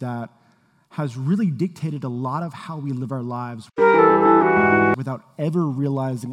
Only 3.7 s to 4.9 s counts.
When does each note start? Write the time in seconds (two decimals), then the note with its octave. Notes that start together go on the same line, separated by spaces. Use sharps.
3.78 G3 A#4
3.93 E3
3.99 A4
4.10 G3
4.20 E3 A4
4.41 E3 F#4
4.56 G#2
4.72 E3